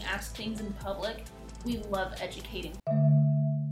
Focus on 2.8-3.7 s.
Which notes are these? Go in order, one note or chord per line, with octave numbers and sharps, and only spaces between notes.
D3 A3 E5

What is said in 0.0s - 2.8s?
asked things in public, we love educating